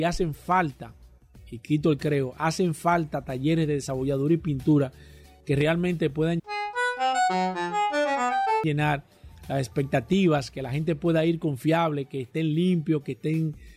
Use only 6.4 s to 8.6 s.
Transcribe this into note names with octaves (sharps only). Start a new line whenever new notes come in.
G#4
B4
C4
F#5
F#3
F3
G#4
D4
C#4
B3
G5
A4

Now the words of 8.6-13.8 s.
llenar las expectativas, que la gente pueda ir confiable, que estén limpios, que estén